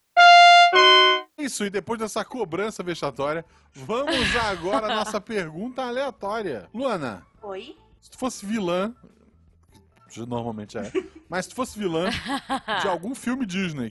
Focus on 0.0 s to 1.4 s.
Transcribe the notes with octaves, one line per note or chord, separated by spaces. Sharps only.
F5
D#4 F#4 C6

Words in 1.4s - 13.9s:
isso, e depois dessa cobrança vexatória, vamos agora à nossa pergunta aleatória. Luana, Oi? se tu fosse vilã, normalmente é, mas se tu fosse vilã de algum filme Disney,